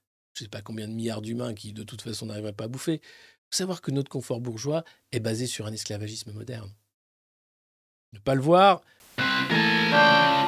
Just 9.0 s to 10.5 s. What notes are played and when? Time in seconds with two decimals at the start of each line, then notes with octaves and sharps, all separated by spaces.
9.19 C2 C4 B4
9.51 E3 A3 A#3 A#4 G#5 A5
9.92 C#4 D4 F4 G5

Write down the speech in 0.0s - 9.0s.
je ne sais pas combien de milliards d'humains qui de toute façon n'arriveraient pas à bouffer, faut savoir que notre confort bourgeois est basé sur un esclavagisme moderne. Ne pas le voir,